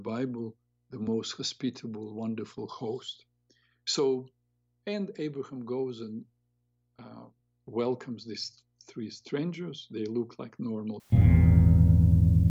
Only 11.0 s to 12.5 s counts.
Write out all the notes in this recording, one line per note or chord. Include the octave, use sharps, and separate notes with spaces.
G#1 E2 A#2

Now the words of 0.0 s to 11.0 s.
Bible the most hospitable, wonderful host. So, and Abraham goes and uh, welcomes these three strangers. They look like normal